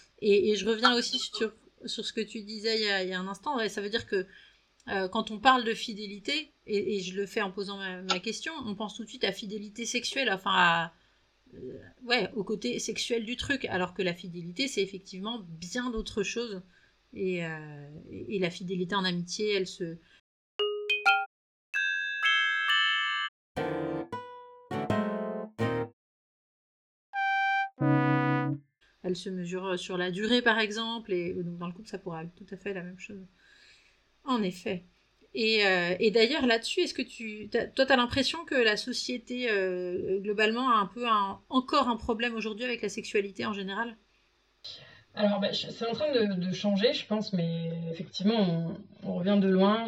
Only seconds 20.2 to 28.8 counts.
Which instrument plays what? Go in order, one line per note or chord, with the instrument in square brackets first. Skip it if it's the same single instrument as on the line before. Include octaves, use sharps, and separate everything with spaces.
[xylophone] G#4
D#7 G7
G5 F6 D#7 E7 G7
[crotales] G6 G#6 E7
E6 G#6 C7 C#7 E7 G7
D6 A6 F#7
[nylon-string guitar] E2 D3 D#3 F3 B3 D4
B4
D3 E3 A3 C#4 F#4
F#3 G#3 A3 C5 D#5 E5
D#2 A#2 D#3 C4 D#4 D#5
[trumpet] G5
[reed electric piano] C#3 C#4 D#4 [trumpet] B3